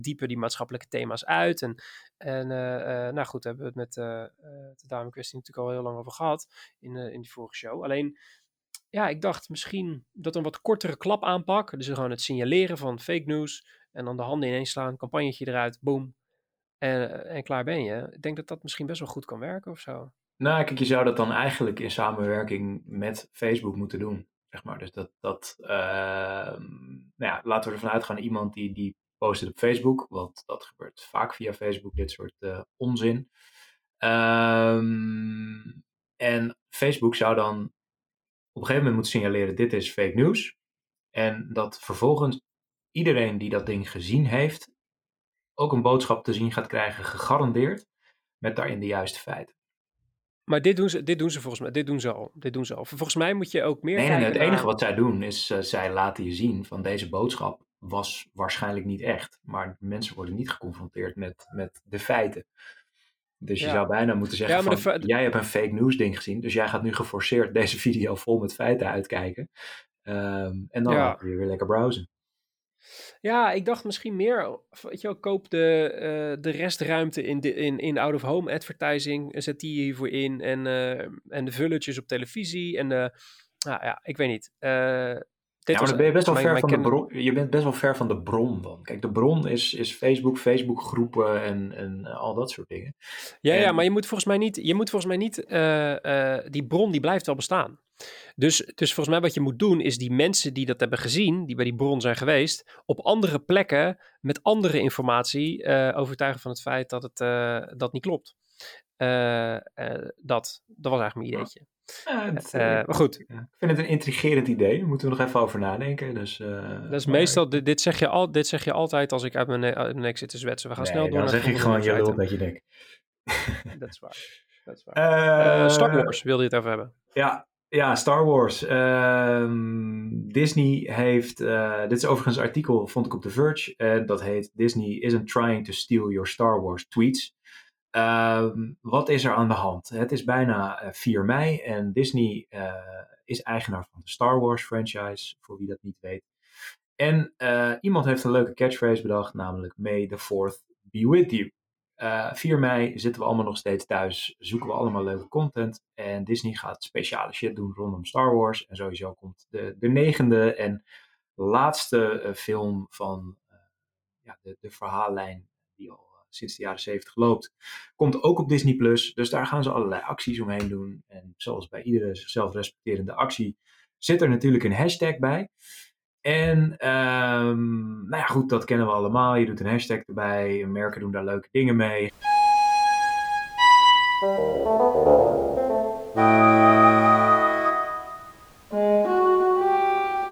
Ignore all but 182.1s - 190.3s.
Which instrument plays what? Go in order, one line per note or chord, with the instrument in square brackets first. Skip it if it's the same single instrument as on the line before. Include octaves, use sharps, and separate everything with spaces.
[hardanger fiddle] G#5
B5
[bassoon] G3
D#2
C#2
A3
B3
D#2
D2
A#2
C#2
C4
A3
[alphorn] A2 [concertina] E4 F#4 D#5 [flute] G5 [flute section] D#6
[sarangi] G#3
F#4
G4